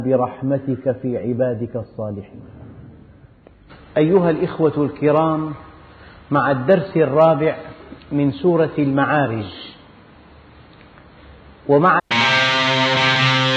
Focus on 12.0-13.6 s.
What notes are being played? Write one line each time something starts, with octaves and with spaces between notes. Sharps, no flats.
A#2
C3
C3
C3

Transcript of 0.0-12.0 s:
برحمتك في عبادك الصالحين. أيها الإخوة الكرام مع الدرس الرابع من سورة المعارج ومع